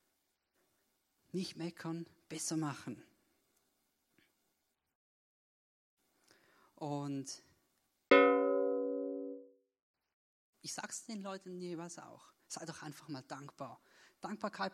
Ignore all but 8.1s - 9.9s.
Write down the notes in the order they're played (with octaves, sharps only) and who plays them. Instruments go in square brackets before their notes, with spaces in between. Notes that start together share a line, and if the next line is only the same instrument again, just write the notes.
[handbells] C#4 G4 B4 C#5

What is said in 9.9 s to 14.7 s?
ich sage es den Leuten jeweils auch. Sei doch einfach mal dankbar. Dankbarkeit